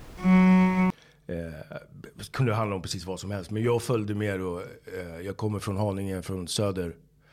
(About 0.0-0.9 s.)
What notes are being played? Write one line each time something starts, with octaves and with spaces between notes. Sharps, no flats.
F#3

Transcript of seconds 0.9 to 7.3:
Eh, kunde handla om precis vad som helst. Men jag följde med och eh, jag kommer från Haninge, från söder